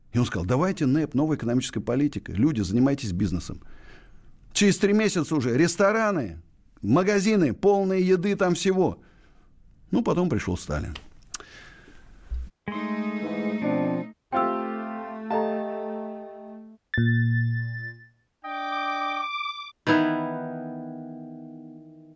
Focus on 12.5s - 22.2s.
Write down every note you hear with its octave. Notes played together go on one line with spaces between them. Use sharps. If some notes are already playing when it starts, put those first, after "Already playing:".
G#3 A3 D#4 C6
G#2 E3
B2 F3 C4 D4
A3 C4 F4 G4 G5 E6
G4 A4 D#5 F5 G5 A5 A#5
A#2 A6
D4 D#5 G5 D6
D#3 E3 B3 E4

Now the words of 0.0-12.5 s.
И он сказал, давайте НЭП, новая экономическая политика. Люди, занимайтесь бизнесом. Через три месяца уже рестораны, магазины, полные еды там всего. Ну, потом пришел Сталин.